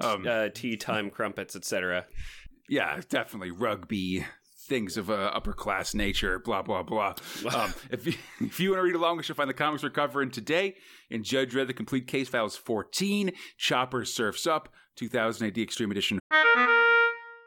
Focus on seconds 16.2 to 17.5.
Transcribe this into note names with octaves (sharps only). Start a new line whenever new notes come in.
D#4
A#4
B3
A#4